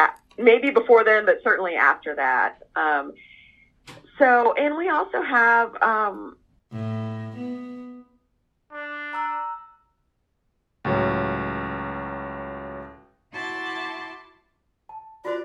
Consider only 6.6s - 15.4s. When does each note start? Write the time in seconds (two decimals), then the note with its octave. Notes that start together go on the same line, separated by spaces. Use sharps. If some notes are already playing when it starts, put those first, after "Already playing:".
6.73 A2
7.37 B3
8.72 D4
9.13 A#5 E6 F#6
10.85 C#2 A2 F#3
13.32 E4 F#4 A5 C6 D6
14.89 A5
15.25 F4 F#4 C5 D5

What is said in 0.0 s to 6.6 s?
Maybe before then, but certainly after that. Um, so, and we also have um,